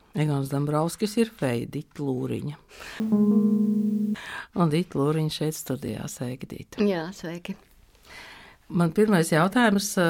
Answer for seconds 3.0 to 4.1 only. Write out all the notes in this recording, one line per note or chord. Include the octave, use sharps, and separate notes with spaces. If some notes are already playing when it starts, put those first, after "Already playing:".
Already playing: A3
G#3
A#3